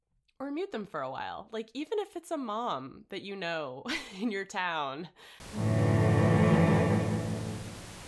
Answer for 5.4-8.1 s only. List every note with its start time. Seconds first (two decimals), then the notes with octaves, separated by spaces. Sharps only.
5.54 F#2 A2 D3 E3 F3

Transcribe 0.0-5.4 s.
or mute them for a while. Like even if it's a mom that you know in your town